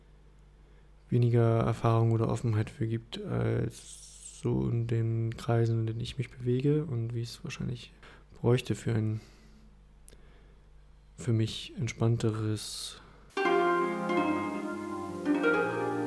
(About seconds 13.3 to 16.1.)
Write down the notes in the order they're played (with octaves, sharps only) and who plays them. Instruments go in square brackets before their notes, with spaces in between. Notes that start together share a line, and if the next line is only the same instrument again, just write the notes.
[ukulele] G4
[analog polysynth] F3 [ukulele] F4
[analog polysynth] C4
G#3
F3
[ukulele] F4
[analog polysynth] G2 [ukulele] D#4
[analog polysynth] G#3
F4
F4
G2
F3
[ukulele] D4 [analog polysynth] G4
[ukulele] D#4
[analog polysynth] G4 [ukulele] A#4
[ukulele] G#4
[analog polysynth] A#2
D4